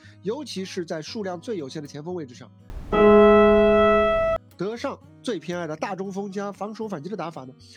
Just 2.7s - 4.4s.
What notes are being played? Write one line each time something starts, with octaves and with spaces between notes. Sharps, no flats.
G#3 E5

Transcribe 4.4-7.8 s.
德尚最偏爱的大中锋加防守反击的打法呢，